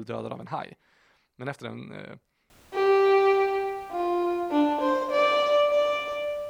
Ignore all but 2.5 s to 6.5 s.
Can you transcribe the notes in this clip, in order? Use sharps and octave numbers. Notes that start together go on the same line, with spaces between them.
G4
F4
D4
C5
D5
D5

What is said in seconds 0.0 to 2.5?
dödad av en haj. Men efter den, eh,